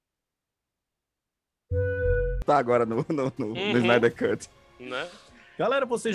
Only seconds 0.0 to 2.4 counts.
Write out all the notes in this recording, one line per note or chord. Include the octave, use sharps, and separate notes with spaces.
F#2 B4
F1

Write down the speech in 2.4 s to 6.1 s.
tá agora no, no, no- no Uhum. Snyder Cut. Né? Galera, vocês